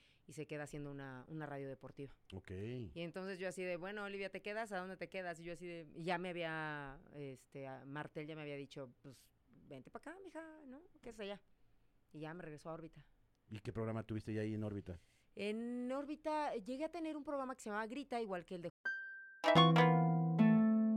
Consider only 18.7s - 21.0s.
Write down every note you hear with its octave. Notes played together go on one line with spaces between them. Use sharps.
G6
E3 D#4 E5
E3 B3 C4 F4 C#6
A#3 B3 F4
A3 A4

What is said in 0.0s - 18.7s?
y se queda haciendo una, una radio deportiva. Ok. Y entonces yo así de, bueno, Olivia, ¿te quedas? ¿A dónde te quedas? Y yo así de, y ya me había, este, Martel ya me había dicho, pues, vente para acá, mija, ¿no? ¿Qué es allá? Y ya me regresó a órbita. ¿Y qué programa tuviste ya ahí en órbita? En órbita llegué a tener un programa que se llamaba Grita, igual que el de